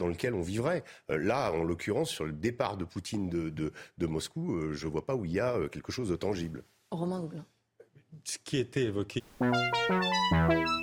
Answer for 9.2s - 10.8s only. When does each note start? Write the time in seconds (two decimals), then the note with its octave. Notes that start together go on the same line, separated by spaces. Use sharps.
9.40 B2
9.52 F5
9.73 A#4
9.89 F#3
10.00 A5
10.12 B5
10.31 E2
10.48 E4
10.65 E6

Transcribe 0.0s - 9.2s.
dans lequel on vivrait. là, en l'occurrence, sur le départ de Poutine de, de, de Moscou, je vois pas où il y a quelque chose de tangible. Romain Ce qui était évoqué